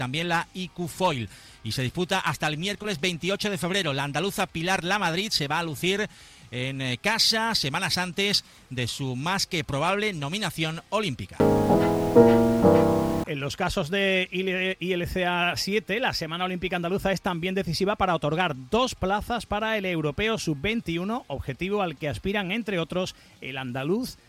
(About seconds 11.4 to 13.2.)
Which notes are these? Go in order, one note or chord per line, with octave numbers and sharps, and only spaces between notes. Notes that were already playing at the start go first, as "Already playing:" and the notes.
Already playing: G#2 D#3 A#3 C#4 G#4
G#2 E3 G#3 B3
A#2 A#3 E4 A#4
G2 E3 A#3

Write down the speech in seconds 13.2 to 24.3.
En los casos de ILCA 7, la Semana Olímpica Andaluza es también decisiva para otorgar dos plazas para el Europeo Sub-21, objetivo al que aspiran, entre otros, el andaluz